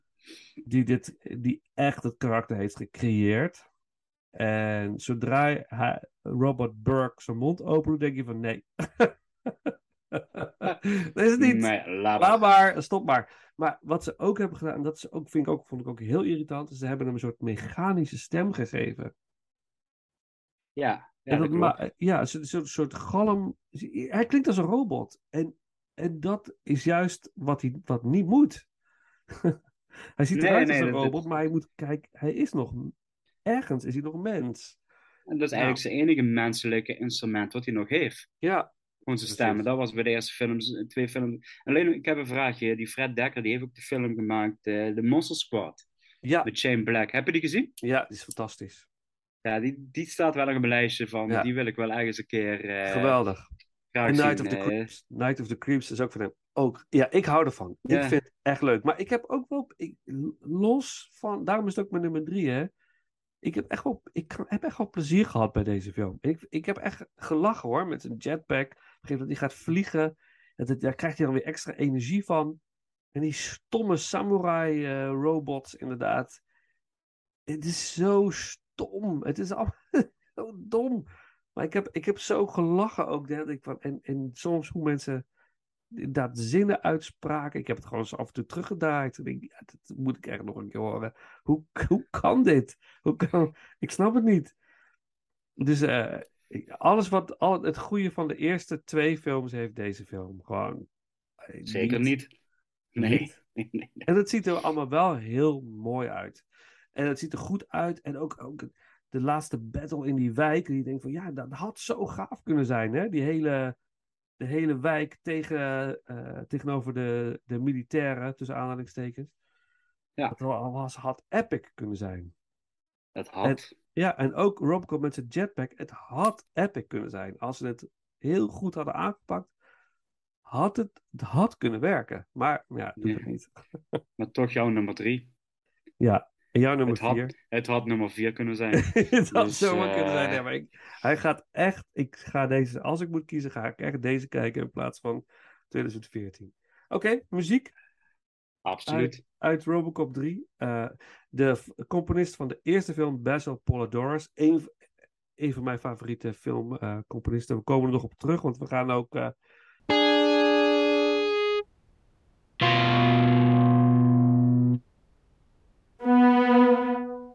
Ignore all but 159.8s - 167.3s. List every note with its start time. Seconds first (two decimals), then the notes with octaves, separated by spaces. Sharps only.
159.90 D4 G#4
162.61 B2 F4
166.04 B3